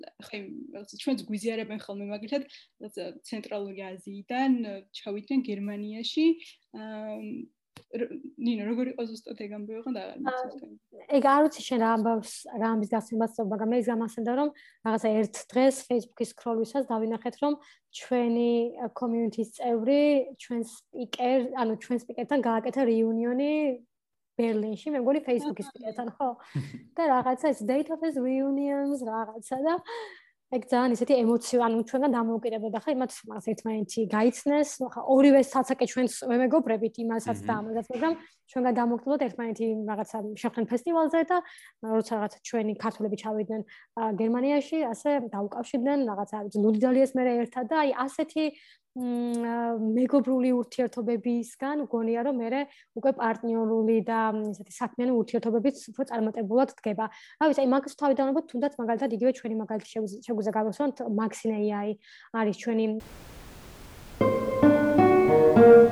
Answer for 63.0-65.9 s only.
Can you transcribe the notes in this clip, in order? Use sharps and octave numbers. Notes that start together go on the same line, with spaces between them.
C5
D4
F#4
D#3
A#3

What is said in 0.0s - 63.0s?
ხე რაღაც ჩვენს გვიზიარებენ ხოლმე მაგალითად ცენტრალური აზიიდან ჩავიდნენ გერმანიაში ნინო როგორი იყო ზუსტად ეგ ამბავი ხო და აღარ ვიცი ეგ არ ვიცი შენ რა ამბავს რა ამის გასცემას მაგრამ მე გამახსენდა რომ რაღაცა ერთ დღეს Facebook-ის სკროლვისას დავინახეთ რომ ჩვენი community-ის წევრი ჩვენ სპიკერ ანუ ჩვენ სპიკერთან გააკეთა რეუნიონი ბერლინში მე მგონი Facebook-ის სპიკერთან ხო. და რაღაცა ეს date of reunions რაღაცა და ეგ ძალიან ისეთი ემოციო, ანუ ჩვენგან დამოუკიდებოდა ხა იმათ მას ერთმანეთი გაიცნეს, ხა ორივე საცაკე ჩვენს მეგობრებით იმასაც და ამასაც, მაგრამ ჩვენგან დამოუკიდებოდა ერთმანეთი რაღაცა შეხვენ ფესტივალზე და როცა რაღაცა ჩვენი ქართველები ჩავიდნენ გერმანიაში, ასე დაუკავშირდნენ რაღაცა ლუდიდალიეს მე ერთად და აი ასეთი მეგობრული ურთიერთობებისგან გონია რომ მე უკვე პარტნიორული და ესეთი საქმიანი ურთიერთობებიც უფრო წარმატებულად დგება. რა ვიცი, აი მაგას თავიდანვე თუნდაც მაგალითად იგივე ჩვენი მაგალითი შეგვიძლია გავიხსენოთ Maxine.ai არის ჩვენი